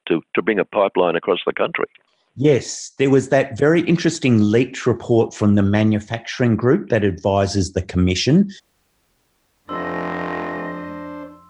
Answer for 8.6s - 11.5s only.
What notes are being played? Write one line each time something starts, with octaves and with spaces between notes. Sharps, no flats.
F1 F2 A3 D4 C5 D#5 C6 E6